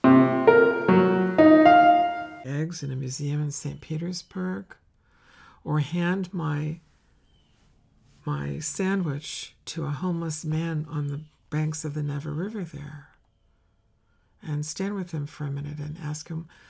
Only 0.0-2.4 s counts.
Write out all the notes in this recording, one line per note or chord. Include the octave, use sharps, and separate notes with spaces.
C3
A#4
F#3
D#4
F5